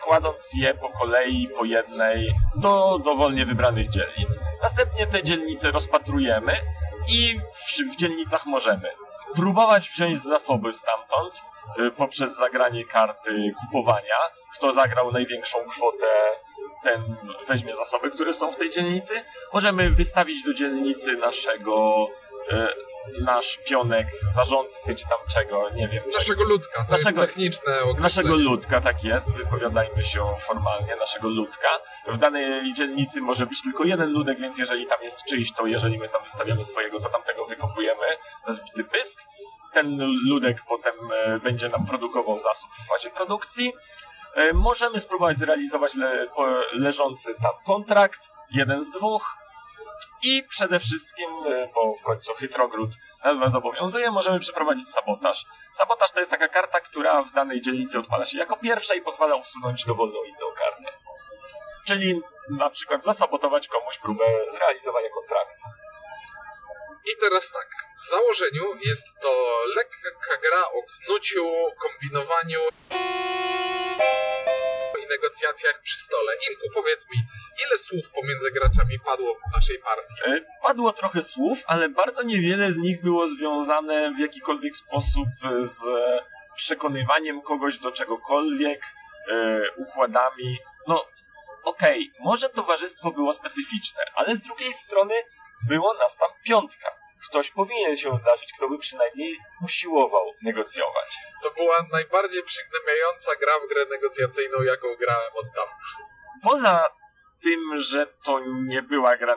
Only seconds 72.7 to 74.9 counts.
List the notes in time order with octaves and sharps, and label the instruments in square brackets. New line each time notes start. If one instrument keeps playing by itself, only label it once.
[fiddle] F4 F#4
[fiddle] C5 E5 [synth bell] D#5 G5 D7
[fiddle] C5 [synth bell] E5